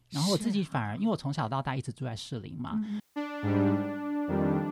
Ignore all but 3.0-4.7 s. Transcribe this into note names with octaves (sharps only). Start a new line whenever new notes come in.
D4
G#2 G3
F2 D#3 G3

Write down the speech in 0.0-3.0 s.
然后我自己反而因为我从小到大一直住在士林嘛，